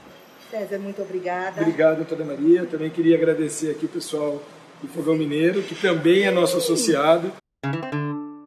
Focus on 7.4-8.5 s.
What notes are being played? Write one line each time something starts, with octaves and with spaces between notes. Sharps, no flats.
C#3
E3
C4
D3